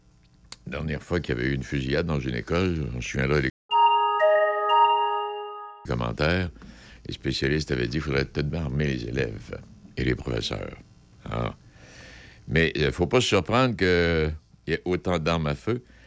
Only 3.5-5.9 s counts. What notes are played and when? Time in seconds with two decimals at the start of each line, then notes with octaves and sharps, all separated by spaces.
3.71 G#4 A#5
4.20 G#4 D#5
4.69 A#5